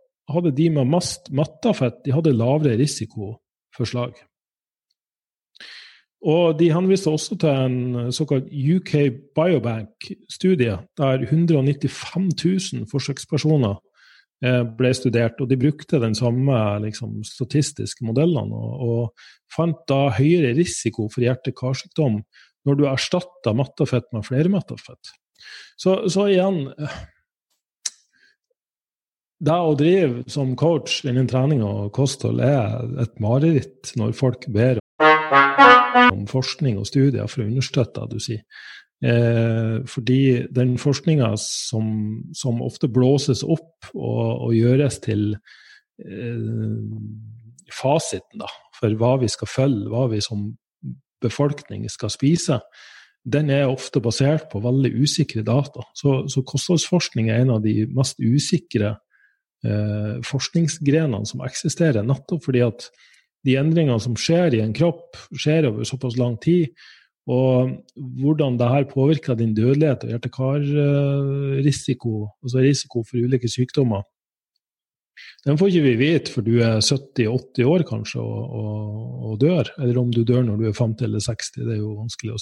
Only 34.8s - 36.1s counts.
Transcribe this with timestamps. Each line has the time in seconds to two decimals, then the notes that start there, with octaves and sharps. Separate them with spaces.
35.00 D#3
35.31 C#3
35.58 C#4
35.63 B3
35.95 B3